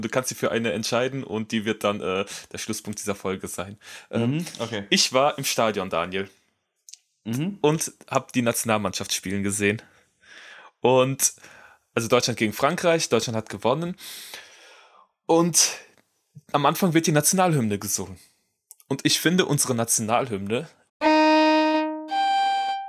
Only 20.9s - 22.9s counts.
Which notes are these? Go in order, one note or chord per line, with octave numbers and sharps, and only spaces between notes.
D#4
G5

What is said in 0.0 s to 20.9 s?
und du kannst dich für eine entscheiden und die wird dann äh, der Schlusspunkt dieser Folge sein. Ähm, mhm, okay. Ich war im Stadion, Daniel. Mhm. Und habe die Nationalmannschaft spielen gesehen. Und also Deutschland gegen Frankreich, Deutschland hat gewonnen. Und am Anfang wird die Nationalhymne gesungen. Und ich finde, unsere Nationalhymne